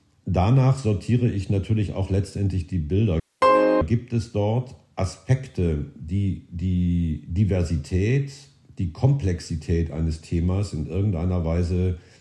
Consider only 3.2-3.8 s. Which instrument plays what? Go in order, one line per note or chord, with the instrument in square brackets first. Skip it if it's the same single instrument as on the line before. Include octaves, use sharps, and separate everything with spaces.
[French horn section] F#3 C4 D#4 G#4 [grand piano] C5 C6